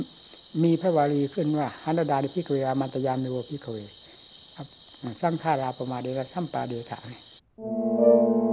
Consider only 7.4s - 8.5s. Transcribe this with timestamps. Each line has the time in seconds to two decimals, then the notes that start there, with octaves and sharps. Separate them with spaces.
7.59 A#2 A3
7.97 A#4 D5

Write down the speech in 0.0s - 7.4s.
มีพระวารีขึ้นว่าฮันดาดิพิกเวอามันตยามในวพิกเวสร้างฆาราประมาเดระสัมปาเดถา